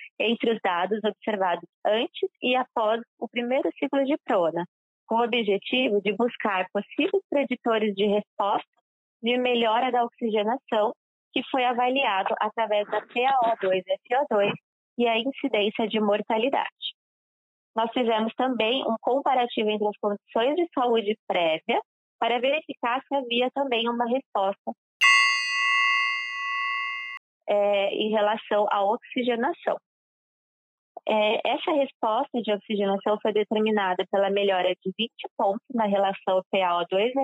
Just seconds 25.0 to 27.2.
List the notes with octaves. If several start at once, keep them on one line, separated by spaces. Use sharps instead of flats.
C#6 B6 C7 E7 F7